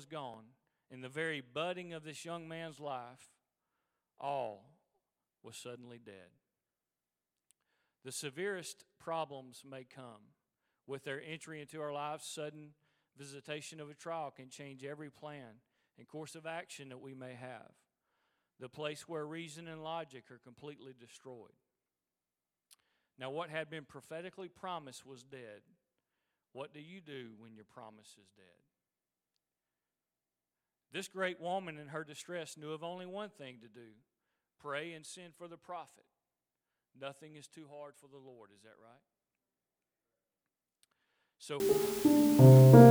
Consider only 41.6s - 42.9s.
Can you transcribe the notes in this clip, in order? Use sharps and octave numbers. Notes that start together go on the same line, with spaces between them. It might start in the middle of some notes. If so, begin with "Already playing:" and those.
Already playing: G4
G#4
D4
C3
A#3